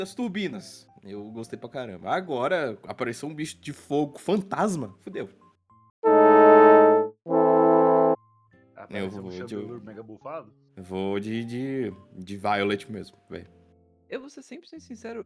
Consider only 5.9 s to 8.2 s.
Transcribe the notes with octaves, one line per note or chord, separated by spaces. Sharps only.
A2 G#3 D#4 A4
E3 C4 E4 A4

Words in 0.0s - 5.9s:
das turbinas. Eu gostei pra caramba. Agora apareceu um bicho de fogo fantasma. Fudeu.